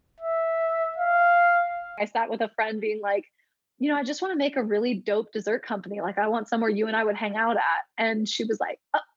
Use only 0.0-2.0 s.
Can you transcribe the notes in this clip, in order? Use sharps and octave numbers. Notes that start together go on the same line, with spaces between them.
E5
F5